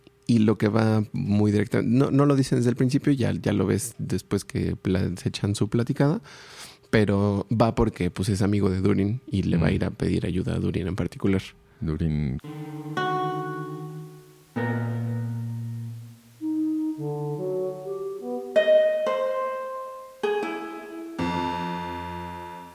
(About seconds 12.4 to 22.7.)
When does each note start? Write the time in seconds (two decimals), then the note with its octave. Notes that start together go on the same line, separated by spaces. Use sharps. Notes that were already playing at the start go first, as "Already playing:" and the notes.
12.44 D3 D#3
12.97 F#4
14.56 A#2 B3 A#4
16.40 D#4
16.96 D3
17.37 F#3
17.84 G4
18.19 B3
18.56 D#5
19.06 C5
20.23 G#4
20.43 E4
21.19 F2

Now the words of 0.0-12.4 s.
y lo que va muy directo, no, no lo dicen desde el principio, ya, ya lo ves después que se echan su platicada, pero va porque pues es amigo de Durin y le va a Mm. ir a pedir ayuda a Durin en particular. Durin,